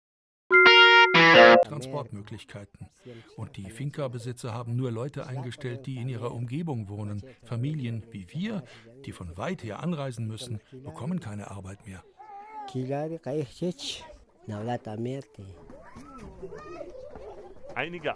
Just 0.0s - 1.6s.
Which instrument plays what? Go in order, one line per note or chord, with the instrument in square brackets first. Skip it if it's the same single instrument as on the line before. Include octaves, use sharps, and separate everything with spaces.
[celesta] F#4 F6 C7
[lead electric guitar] A#4
E3
[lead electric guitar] A#2 [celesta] C5 D5 F5